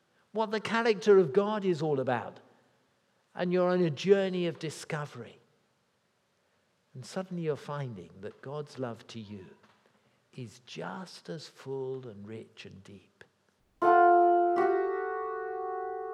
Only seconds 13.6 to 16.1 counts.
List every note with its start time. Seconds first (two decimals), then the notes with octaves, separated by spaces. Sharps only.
13.82 F4 A4 F#5 A5
14.56 F#4 G4